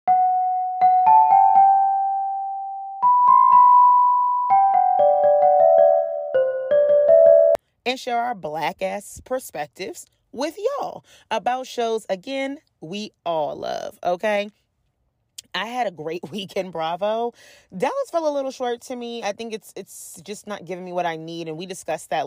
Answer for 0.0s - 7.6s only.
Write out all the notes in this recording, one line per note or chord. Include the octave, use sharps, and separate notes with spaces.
F#5
F#5
A5
G5
G5
B5
C6
B5
G5
F#5
D5
D5
F#5
E5
D5
C5
D5
D5
E5
D5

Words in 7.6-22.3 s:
and share our black ass perspectives with y'all about shows again we all love, okay? I had a great weekend, Bravo. Dallas fell a little short to me. I think it's it's just not giving me what I need, and we discussed that